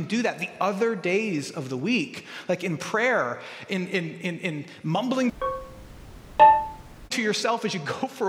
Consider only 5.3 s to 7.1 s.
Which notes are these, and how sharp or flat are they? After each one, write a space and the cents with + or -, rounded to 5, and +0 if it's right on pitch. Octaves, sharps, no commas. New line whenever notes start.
C5 +0 C#6 +0
D#5 -40 A5 -5